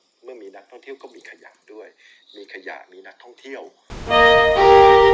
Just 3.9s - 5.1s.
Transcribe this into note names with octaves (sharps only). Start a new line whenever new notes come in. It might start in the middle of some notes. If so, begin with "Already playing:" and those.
A#3 D#5
G4 A#4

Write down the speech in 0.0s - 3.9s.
เมื่อมีนักท่องเที่ยวก็มีขยะด้วยมีขยะมีนักท่องเที่ยว